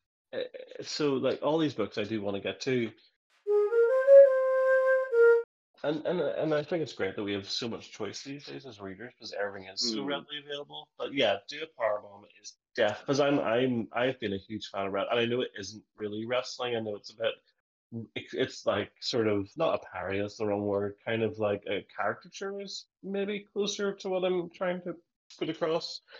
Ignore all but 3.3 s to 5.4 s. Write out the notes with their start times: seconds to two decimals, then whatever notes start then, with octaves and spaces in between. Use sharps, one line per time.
3.47 G#4
3.70 A#4
3.88 C5
4.05 C#5
4.23 C5
5.11 A#4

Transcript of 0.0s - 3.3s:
uh, so like all these books I do want to get to,